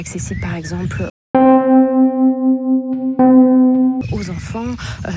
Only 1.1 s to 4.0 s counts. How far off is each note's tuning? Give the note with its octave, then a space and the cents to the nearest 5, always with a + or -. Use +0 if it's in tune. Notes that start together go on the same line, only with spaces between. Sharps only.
C4 +0
C4 -40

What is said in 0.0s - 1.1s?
accessibles, par exemple,